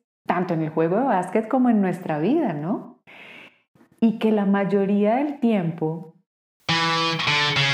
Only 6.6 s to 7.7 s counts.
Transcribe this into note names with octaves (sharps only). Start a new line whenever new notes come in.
E3
D3
C#3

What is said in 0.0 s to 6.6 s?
tanto en el juego de básquet como en nuestra vida, ¿no? Y que la mayoría del tiempo